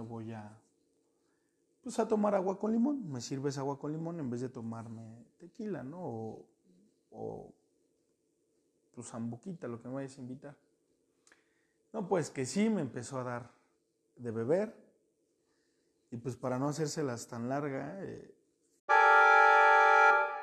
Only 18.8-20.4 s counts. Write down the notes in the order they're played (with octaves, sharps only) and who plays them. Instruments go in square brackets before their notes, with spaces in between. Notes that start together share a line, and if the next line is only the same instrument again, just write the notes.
[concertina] G4 A4 A#4 D5 G#5 D6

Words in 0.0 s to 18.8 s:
voy a, pues a tomar agua con limón. Me sirves agua con limón en vez de tomarme tequila, ¿no? O, o tu zambuquita, lo que me vayas a invitar. No, pues que sí, me empezó a dar de beber. Y pues para no hacérselas tan larga, eh,